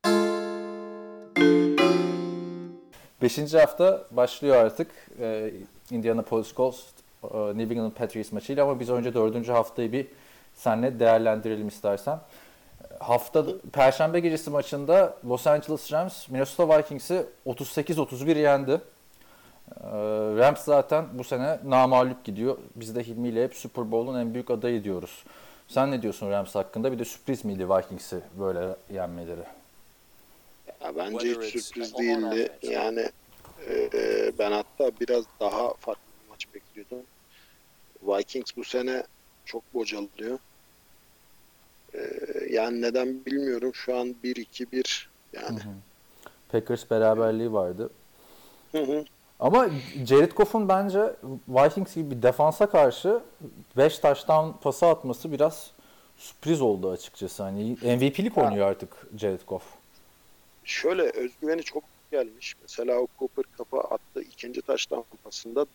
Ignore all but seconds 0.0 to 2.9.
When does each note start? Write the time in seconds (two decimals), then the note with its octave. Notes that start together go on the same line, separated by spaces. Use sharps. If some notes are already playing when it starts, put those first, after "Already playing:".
0.04 G#3 F4 A4
1.36 F3 D4 A4
1.78 F3 C4 E4 F#4 C#5